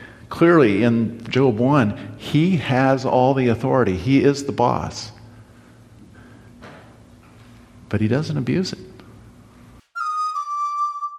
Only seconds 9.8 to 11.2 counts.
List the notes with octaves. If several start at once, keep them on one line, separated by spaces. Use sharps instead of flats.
F6
D#6
D6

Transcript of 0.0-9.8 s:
Clearly, in Job 1, he has all the authority. He is the boss. But he doesn't abuse it.